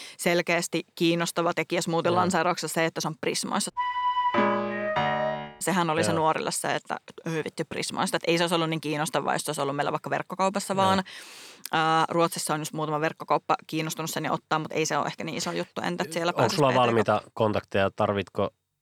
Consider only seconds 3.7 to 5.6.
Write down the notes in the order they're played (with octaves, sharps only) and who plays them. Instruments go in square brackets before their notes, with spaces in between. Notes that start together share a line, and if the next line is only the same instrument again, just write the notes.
[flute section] B5
[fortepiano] A#2 G#3
[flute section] D#5
[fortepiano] D2